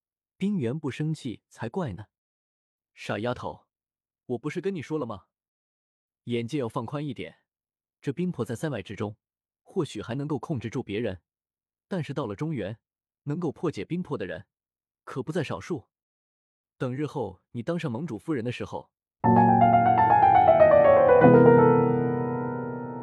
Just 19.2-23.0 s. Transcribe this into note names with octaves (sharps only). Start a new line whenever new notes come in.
A#2 F#3 A#3 A5
G#5
G5
F5
F5
F#5
A5
G#5
G5
F#5
E5
D#5
D5
C#5
C5
B4
C3 E3 G#3 B3 B4
A#4
A#4
A4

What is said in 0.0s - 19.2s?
冰原不生气才怪呢！傻丫头，我不是跟你说了吗？眼界要放宽一点。这冰魄在塞外之中，或许还能够控制住别人，但是到了中原。能够破解冰魄的人，可不在少数。等日后你当上盟主夫人的时候，